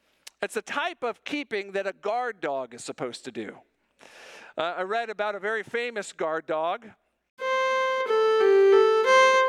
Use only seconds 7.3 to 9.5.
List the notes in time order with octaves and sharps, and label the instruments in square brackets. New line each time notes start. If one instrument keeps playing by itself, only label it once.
[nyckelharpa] C5
A4
G4
A4
C5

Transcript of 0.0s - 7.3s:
It's a type of keeping that a guard dog is supposed to do. Uh, I read about a very famous guard dog.